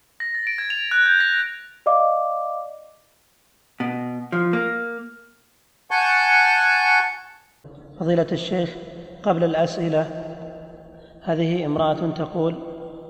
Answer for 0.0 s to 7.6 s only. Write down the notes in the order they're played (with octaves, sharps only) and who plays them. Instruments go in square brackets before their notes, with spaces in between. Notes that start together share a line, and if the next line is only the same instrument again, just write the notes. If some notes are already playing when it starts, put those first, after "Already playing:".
[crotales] A#6
A6
D7
G#6
F7
F#6
G6
A#6
[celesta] D5 D#5 F5 D6
[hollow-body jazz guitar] B2
F3
A#3
[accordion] F#5 G#5 A5 C#6 G6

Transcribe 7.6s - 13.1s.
فضيلة الشيخ قبل الأسئلة هذه امرأة تقول